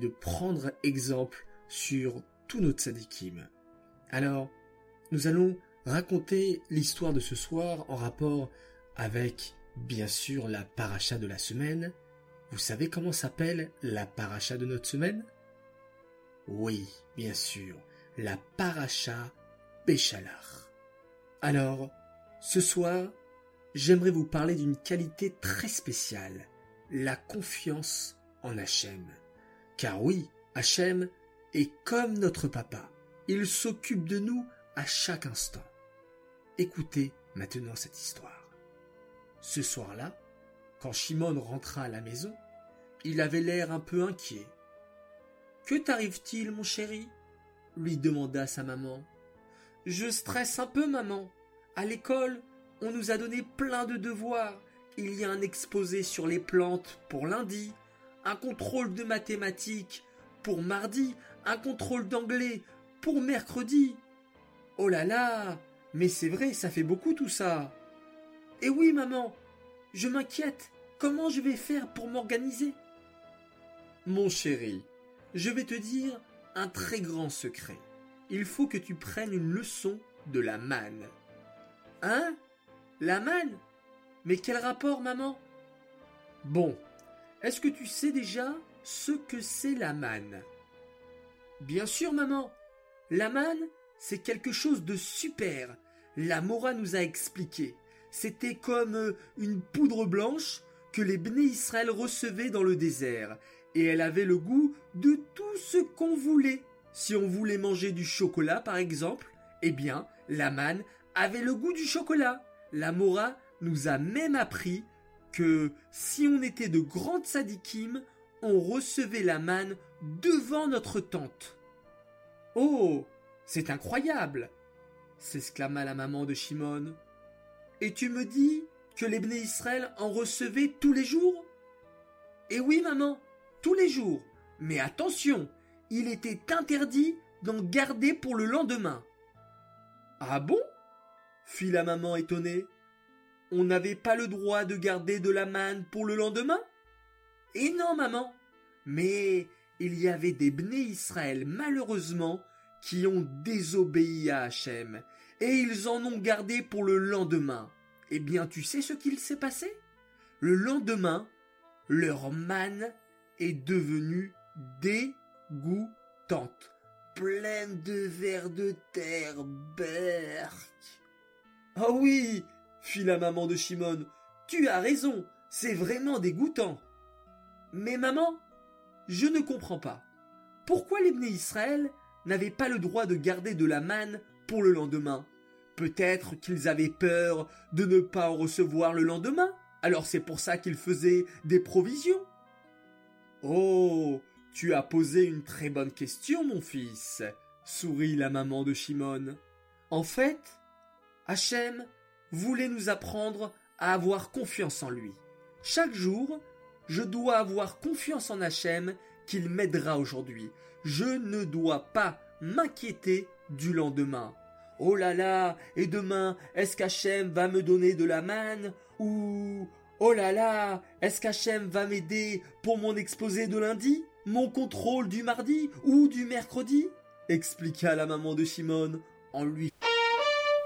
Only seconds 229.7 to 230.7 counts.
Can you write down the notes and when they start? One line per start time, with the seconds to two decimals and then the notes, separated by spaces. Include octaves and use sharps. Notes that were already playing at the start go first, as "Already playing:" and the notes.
229.82 A#4
230.21 D5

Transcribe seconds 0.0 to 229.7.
de prendre exemple sur tous nos tzadikim. Alors, nous allons raconter l'histoire de ce soir en rapport avec, bien sûr, la paracha de la semaine. Vous savez comment s'appelle la paracha de notre semaine? Oui, bien sûr, la paracha Béchalach. Alors, ce soir, j'aimerais vous parler d'une qualité très spéciale, la confiance en Hachem. Car oui, Hachem est comme notre papa. Il s'occupe de nous à chaque instant. Écoutez maintenant cette histoire. Ce soir-là, quand Shimon rentra à la maison, il avait l'air un peu inquiet. Que t'arrive-t-il, mon chéri? lui demanda sa maman. Je stresse un peu, maman. À l'école, on nous a donné plein de devoirs. Il y a un exposé sur les plantes pour lundi, un contrôle de mathématiques pour mardi, un contrôle d'anglais pour mercredi. Oh là là, mais c'est vrai, ça fait beaucoup tout ça. Eh oui, maman, je m'inquiète. Comment je vais faire pour m'organiser? Mon chéri, je vais te dire un très grand secret il faut que tu prennes une leçon de la manne. Hein? La manne? Mais quel rapport, maman? Bon, est-ce que tu sais déjà ce que c'est la manne? Bien sûr, maman. La manne, c'est quelque chose de super. La Mora nous a expliqué. C'était comme euh, une poudre blanche que les Bné Israël recevaient dans le désert, et elle avait le goût de tout ce qu'on voulait. Si on voulait manger du chocolat, par exemple, eh bien, la manne avait le goût du chocolat. La Mora nous a même appris que si on était de grandes sadikim, on recevait la manne devant notre tente. Oh, c'est incroyable s'exclama la maman de Shimon. Et tu me dis que les Israël en recevaient tous les jours? Eh oui, maman, tous les jours. Mais attention, il était interdit d'en garder pour le lendemain. Ah bon? fit la maman étonnée. On n'avait pas le droit de garder de la manne pour le lendemain? Eh non, maman. Mais il y avait des bnés Israël, malheureusement, qui ont désobéi à Hachem, et ils en ont gardé pour le lendemain. Eh bien, tu sais ce qu'il s'est passé? Le lendemain, leur manne est devenue des goûtante, pleine de vers de terre, berk. Ah oui, fit la maman de Shimon, tu as raison, c'est vraiment dégoûtant. Mais maman, je ne comprends pas. Pourquoi les Israël n'avaient pas le droit de garder de la manne pour le lendemain? Peut-être qu'ils avaient peur de ne pas en recevoir le lendemain, alors c'est pour ça qu'ils faisaient des provisions. Oh, tu as posé une très bonne question, mon fils, sourit la maman de Shimon. En fait, Hachem voulait nous apprendre à avoir confiance en lui. Chaque jour, je dois avoir confiance en Hachem qu'il m'aidera aujourd'hui. Je ne dois pas m'inquiéter du lendemain. Oh là là, et demain, est-ce qu'Hachem va me donner de la manne Ou oh là là, est-ce qu'Hachem va m'aider pour mon exposé de lundi? Mon contrôle du mardi ou du mercredi expliqua la maman de Shimon en lui